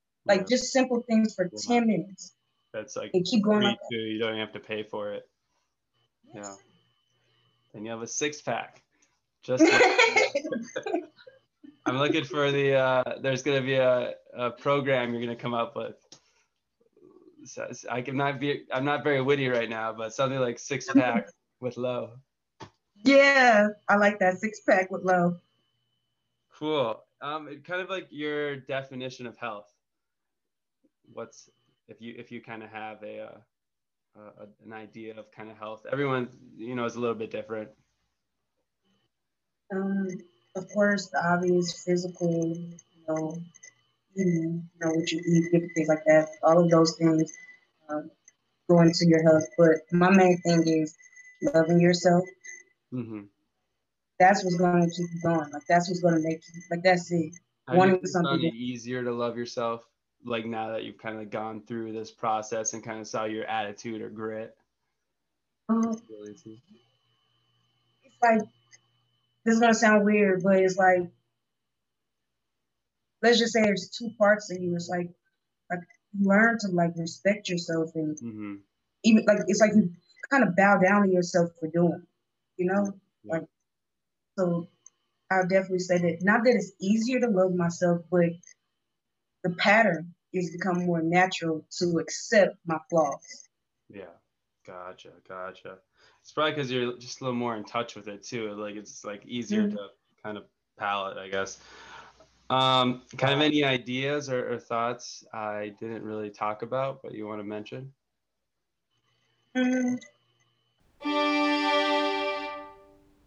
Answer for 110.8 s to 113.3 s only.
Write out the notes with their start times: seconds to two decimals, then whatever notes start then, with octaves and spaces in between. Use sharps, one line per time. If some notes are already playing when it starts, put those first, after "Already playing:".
111.04 D4 G4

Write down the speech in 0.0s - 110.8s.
like yeah. just simple things for yeah. 10 minutes. That's like and keep going. Like too. You don't have to pay for it. Yes. Yeah. Then you have a six pack. Just like I'm looking for the. Uh, there's gonna be a, a program you're gonna come up with. So I can not be. I'm not very witty right now, but something like six pack with Lo. Yeah, I like that six pack with Lo. Cool. Um, kind of like your definition of health. What's if you if you kind of have a, uh, a an idea of kind of health? Everyone, you know, is a little bit different. Um, of course, the obvious physical, you know, eating, you know what you eat, different things like that. All of those things uh, go into your health. But my main thing is loving yourself. Mm-hmm. That's what's going to keep you going. Like that's what's going to make you. Like that's it. Have Wanting something easier to love yourself. Like now that you've kind of gone through this process and kind of saw your attitude or grit. Um, it's like this is gonna sound weird, but it's like let's just say there's two parts of you. It's like like learn to like respect yourself and mm-hmm. even like it's like you kind of bow down to yourself for doing, you know? Yeah. Like so I'll definitely say that not that it's easier to love myself, but the pattern is become more natural to accept my flaws. Yeah. Gotcha, gotcha. It's probably because you're just a little more in touch with it too. Like it's like easier mm-hmm. to kind of palate, I guess. Um, kind of any ideas or, or, thoughts I didn't really talk about, but you want to mention? Um,